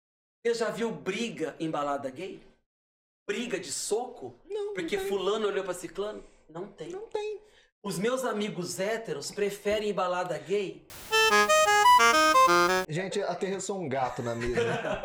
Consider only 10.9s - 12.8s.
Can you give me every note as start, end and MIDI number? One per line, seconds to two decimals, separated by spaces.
11.12 11.30 69
11.31 11.42 56
11.49 11.65 75
11.66 11.81 68
11.85 11.95 83
11.99 12.12 58
12.13 12.33 63
12.34 12.46 72
12.48 12.66 53
12.68 12.80 54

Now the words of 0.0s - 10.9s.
Você já viu briga em balada gay? Briga de soco? Não, Porque não fulano olhou pra ciclano? Não tem. Não tem. Os meus amigos héteros preferem balada gay.